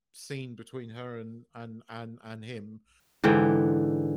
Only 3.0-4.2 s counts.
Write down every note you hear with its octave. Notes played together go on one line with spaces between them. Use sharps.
G#2 D3 E3 G5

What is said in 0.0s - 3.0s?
scene between her and and and and him,